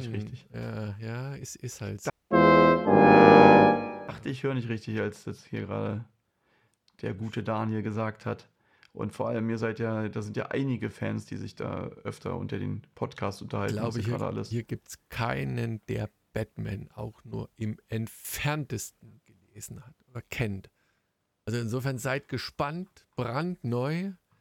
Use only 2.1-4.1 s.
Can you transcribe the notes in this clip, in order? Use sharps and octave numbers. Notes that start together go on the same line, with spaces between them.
E2 G#3 F4 C5 E5
G#1 G2 A#3 D5 G#5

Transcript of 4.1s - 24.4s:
Dachte ich höre nicht richtig, als das hier gerade der gute Daniel gesagt hat. Und vor allem, ihr seid ja, da sind ja einige Fans, die sich da öfter unter den Podcast unterhalten. Ich glaube, ihr hier, alles. hier gibt es keinen, der Batman auch nur im entferntesten gelesen hat oder kennt. Also insofern seid gespannt, brandneu.